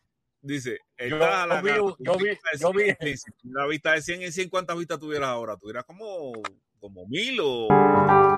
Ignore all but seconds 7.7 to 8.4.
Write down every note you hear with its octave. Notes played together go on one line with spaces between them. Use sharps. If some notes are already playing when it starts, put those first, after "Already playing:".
Already playing: D3 G3 G#4
G2
G4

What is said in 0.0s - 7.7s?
Dice, Yo- está a la cara. yo vi- yo vi- Una vista de 100 en 100, ¿cuántas vistas tuvieras ahora? Tuvieras como, como mil o,